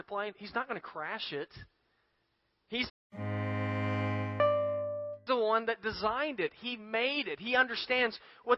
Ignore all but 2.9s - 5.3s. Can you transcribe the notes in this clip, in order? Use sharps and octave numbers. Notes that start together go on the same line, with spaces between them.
G#2 C4
D5